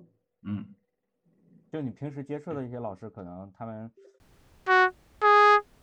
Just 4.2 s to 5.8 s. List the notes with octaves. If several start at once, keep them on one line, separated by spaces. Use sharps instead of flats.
F#4
G#4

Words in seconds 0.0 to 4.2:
嗯，就你平时接触的一些老师，可能他们